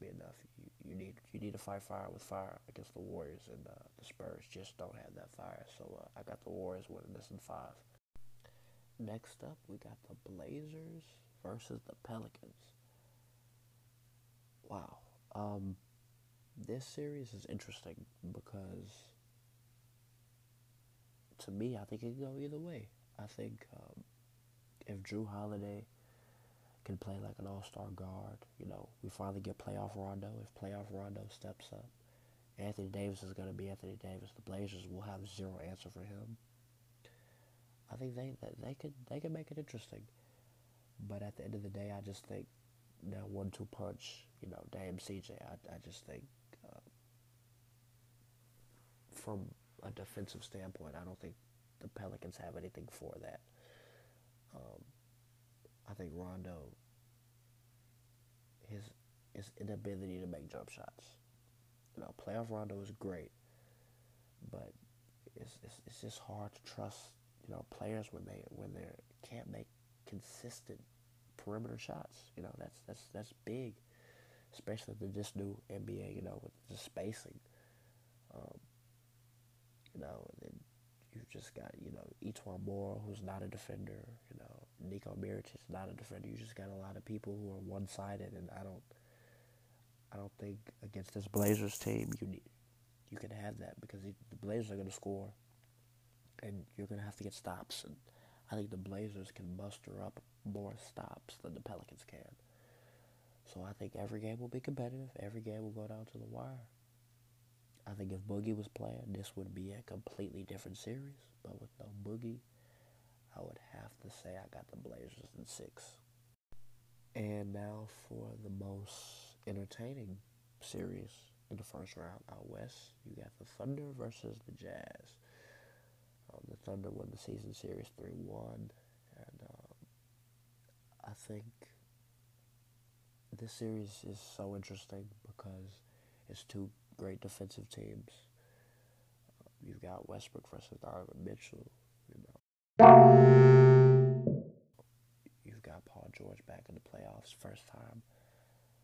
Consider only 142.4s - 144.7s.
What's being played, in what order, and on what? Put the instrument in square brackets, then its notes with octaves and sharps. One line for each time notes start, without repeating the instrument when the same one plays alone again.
[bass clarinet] C3 [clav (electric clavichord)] A3 A#3 F#4